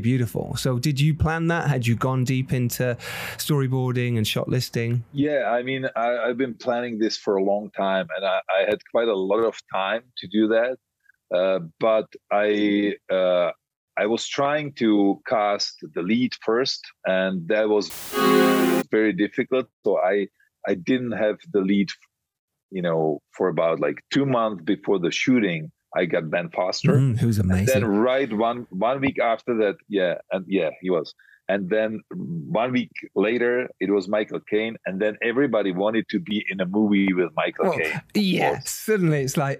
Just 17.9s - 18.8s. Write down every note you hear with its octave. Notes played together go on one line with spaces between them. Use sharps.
F3 G#3 C4 F#4 G#4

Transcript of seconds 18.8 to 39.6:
very difficult. So I I didn't have the lead, you know, for about like two months before the shooting. I got Ben Foster, mm, who's amazing. And then right one one week after that, yeah, and yeah, he was. And then one week later, it was Michael Caine. And then everybody wanted to be in a movie with Michael well, Caine. Yeah. Suddenly it's like,